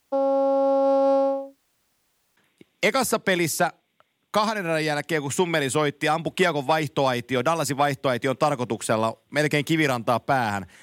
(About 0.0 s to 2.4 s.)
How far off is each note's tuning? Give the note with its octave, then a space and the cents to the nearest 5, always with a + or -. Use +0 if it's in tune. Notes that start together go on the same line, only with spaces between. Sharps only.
C#4 -25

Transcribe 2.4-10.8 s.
Ekassa pelissä kahden erän jälkeen, kun Summeri soitti, ampui kiekon vaihtoaitio, Dallasin vaihtoaition tarkoituksella melkein kivirantaa päähän.